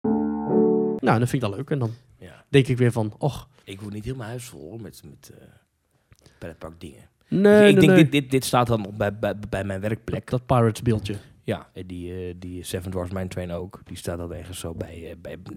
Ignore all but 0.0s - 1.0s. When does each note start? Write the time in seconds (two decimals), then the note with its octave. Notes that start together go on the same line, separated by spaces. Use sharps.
0.04 D2
0.47 D3 F#3 A3